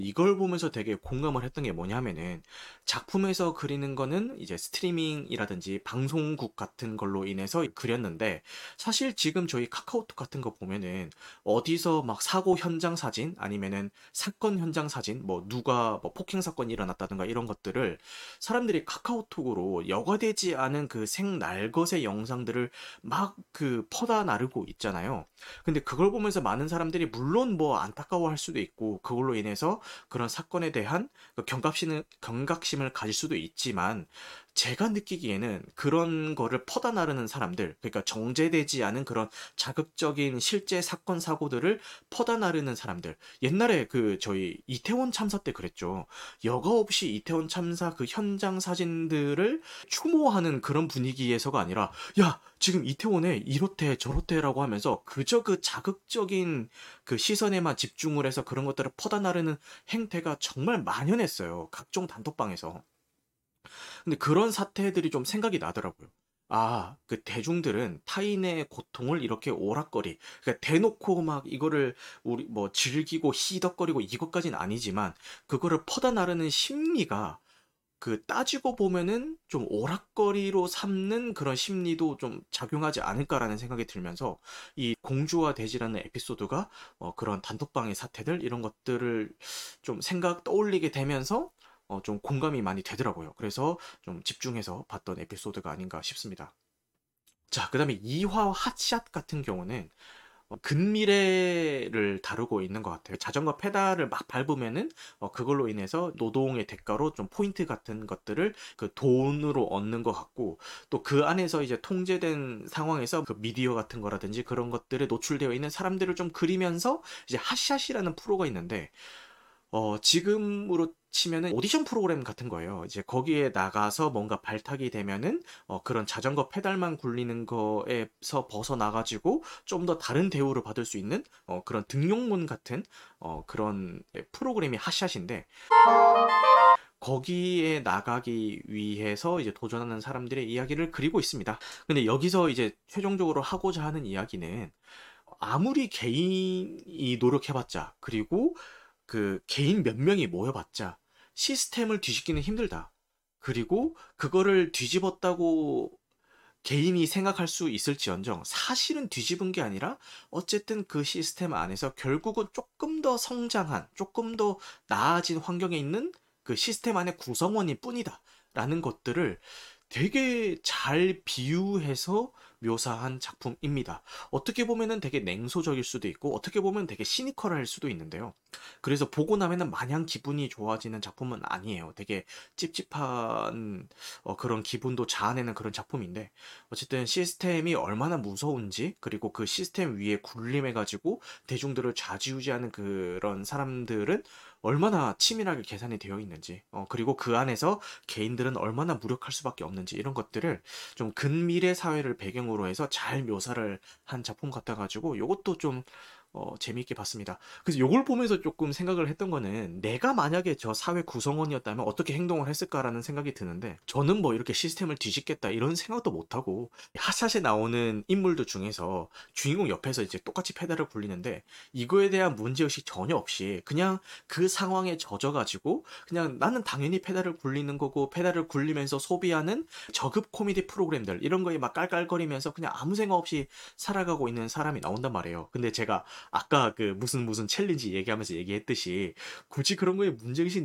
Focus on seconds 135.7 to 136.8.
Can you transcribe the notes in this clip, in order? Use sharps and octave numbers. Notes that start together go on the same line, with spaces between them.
A4 A#4 C6
G#3 A#3
D#5
A5 C6
C5 D5 D#5 A5
C5 F5 A#5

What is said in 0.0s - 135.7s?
이걸 보면서 되게 공감을 했던 게 뭐냐면은 작품에서 그리는 거는 이제 스트리밍이라든지 방송국 같은 걸로 인해서 그렸는데 사실 지금 저희 카카오톡 같은 거 보면은 어디서 막 사고 현장 사진 아니면은 사건 현장 사진 뭐 누가 뭐 폭행 사건이 일어났다든가 이런 것들을 사람들이 카카오톡으로 여과되지 않은 그 생날것의 영상들을 막그 퍼다 나르고 있잖아요. 근데 그걸 보면서 많은 사람들이 물론 물론 뭐 안타까워할 수도 있고 그걸로 인해서 그런 사건에 대한 그 경각심을 경각심을 가질 수도 있지만 제가 느끼기에는 그런 거를 퍼다 나르는 사람들, 그러니까 정제되지 않은 그런 자극적인 실제 사건 사고들을 퍼다 나르는 사람들. 옛날에 그 저희 이태원 참사 때 그랬죠. 여과 없이 이태원 참사 그 현장 사진들을 추모하는 그런 분위기에서가 아니라 야 지금 이태원에 이렇대 저렇대라고 하면서 그저 그 자극적인 그 시선에만 집중을 해서 그런 것들을 퍼다 나르는 행태가 정말 만연했어요. 각종 단톡방에서. 근데 그런 사태들이 좀 생각이 나더라고요. 아, 그 대중들은 타인의 고통을 이렇게 오락거리, 그러니까 대놓고 막 이거를 우리 뭐 즐기고 희덕거리고 이것까지는 아니지만 그거를 퍼다 나르는 심리가 그 따지고 보면은 좀 오락거리로 삼는 그런 심리도 좀 작용하지 않을까라는 생각이 들면서 이 공주와 돼지라는 에피소드가 어 그런 단톡방의 사태들 이런 것들을 좀 생각 떠올리게 되면서 어, 좀 공감이 많이 되더라고요. 그래서 좀 집중해서 봤던 에피소드가 아닌가 싶습니다. 자, 그 다음에 2화 핫샷 같은 경우는 어, 근미래를 다루고 있는 것 같아요. 자전거 페달을 막 밟으면은 어, 그걸로 인해서 노동의 대가로 좀 포인트 같은 것들을 그 돈으로 얻는 것 같고 또그 안에서 이제 통제된 상황에서 그 미디어 같은 거라든지 그런 것들에 노출되어 있는 사람들을 좀 그리면서 이제 핫샷이라는 프로가 있는데 어, 지금으로 치면은 오디션 프로그램 같은 거예요. 이제 거기에 나가서 뭔가 발탁이 되면은 어, 그런 자전거 페달만 굴리는 거에서 벗어나가지고 좀더 다른 대우를 받을 수 있는 어, 그런 등용문 같은 어, 그런 프로그램이 핫샷인데